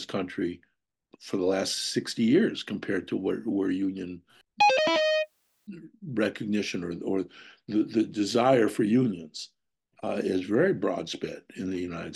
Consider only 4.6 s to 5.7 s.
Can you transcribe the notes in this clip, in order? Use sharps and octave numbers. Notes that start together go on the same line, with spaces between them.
G#5
C5
D#5
E4
D#5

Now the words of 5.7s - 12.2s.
recognition or, or the, the desire for unions uh, is very broad spread in the United